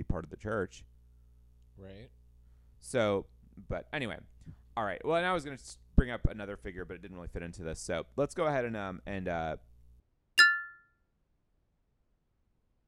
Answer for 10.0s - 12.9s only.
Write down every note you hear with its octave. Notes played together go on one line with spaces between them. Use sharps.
F6 A6 F7